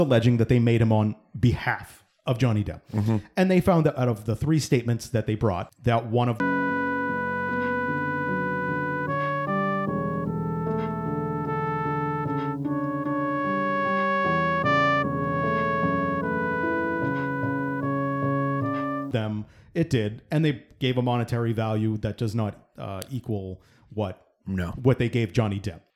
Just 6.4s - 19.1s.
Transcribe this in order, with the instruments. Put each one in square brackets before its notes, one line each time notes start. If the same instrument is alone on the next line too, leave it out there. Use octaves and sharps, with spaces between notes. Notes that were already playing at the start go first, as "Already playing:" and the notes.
Already playing: [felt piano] F#1 F#2 [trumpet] B4
[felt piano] F#1
F#1
B3
D3
F#3
D3
[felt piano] D3 [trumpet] C#5
[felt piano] G3 [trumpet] D5
[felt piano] E1 [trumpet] C#5
[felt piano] E1 [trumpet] A4
[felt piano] A3
D3
[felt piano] D3 [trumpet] A4
[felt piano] D3
[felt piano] C#3 [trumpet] A4
[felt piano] D4 [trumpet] C#5
[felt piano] D4 [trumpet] C#5
[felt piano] G3
G3
E2
[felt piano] C#3 [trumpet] D5
[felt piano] E1 [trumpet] C#5
[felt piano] A3
F#2
[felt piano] A3 [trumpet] B4
[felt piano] E3
C#3
C#3
[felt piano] C#3 [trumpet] C#5
[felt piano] C#3
[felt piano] C#3 [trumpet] D5